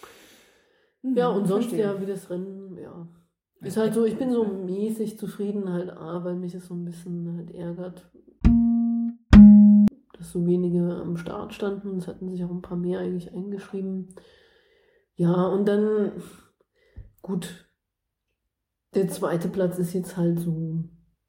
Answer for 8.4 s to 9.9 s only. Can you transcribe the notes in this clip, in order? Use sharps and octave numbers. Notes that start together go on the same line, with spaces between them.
A#3
G#3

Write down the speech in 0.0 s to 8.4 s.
Mhm, Ja, und sonst verstehe. ja, wie das Rennen, ja. Ist halt so, ich bin so mäßig zufrieden halt, A, weil mich das so ein bisschen halt ärgert,